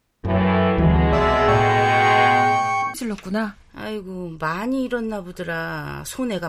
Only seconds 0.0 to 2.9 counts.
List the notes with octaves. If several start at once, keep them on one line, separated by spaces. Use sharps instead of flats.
F#2 A2 E3
D2 B2 E3 G3 G#3
C2 D5 E5
A2 G5 C#6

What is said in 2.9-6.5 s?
질렀구나. 아이고, 많이 일었나 보더라. 손해가